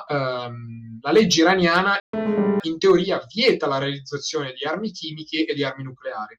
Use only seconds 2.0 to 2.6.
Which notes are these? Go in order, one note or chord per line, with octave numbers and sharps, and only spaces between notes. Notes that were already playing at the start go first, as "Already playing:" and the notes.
A3
G#3
G3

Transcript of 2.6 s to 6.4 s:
in teoria vieta la realizzazione di armi chimiche e di armi nucleari,